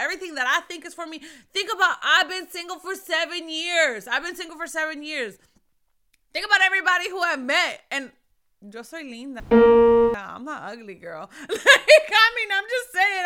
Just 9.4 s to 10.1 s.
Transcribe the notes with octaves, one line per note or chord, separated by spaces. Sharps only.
A#3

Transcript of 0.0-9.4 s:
Everything that I think is for me. Think about I've been single for 7 years. I've been single for 7 years. Think about everybody who I've met and yo soy linda.